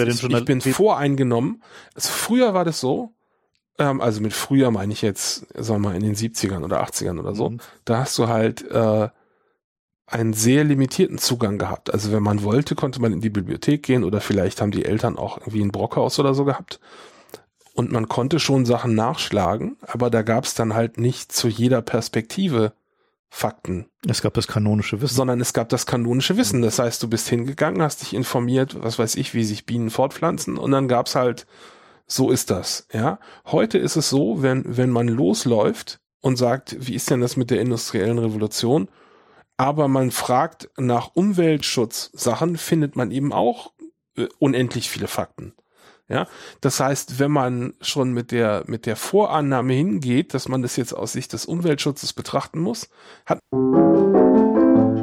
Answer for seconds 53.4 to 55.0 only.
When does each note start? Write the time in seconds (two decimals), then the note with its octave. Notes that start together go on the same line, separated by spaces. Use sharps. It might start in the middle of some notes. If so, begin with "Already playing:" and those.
53.52 C3
53.73 E3 G#3 C#4 F4
53.94 G3
54.14 C4 D#4 F#4 A4
54.34 A3
54.55 C4 E4
54.75 A2